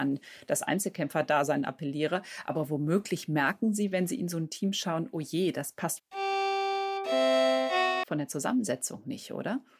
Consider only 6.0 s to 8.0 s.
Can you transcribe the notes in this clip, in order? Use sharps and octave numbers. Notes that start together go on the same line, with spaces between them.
G4
C4 E5
F#4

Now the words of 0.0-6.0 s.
an das Einzelkämpfer-Dasein appelliere. Aber womöglich merken Sie, wenn Sie in so ein Team schauen, oh je, das passt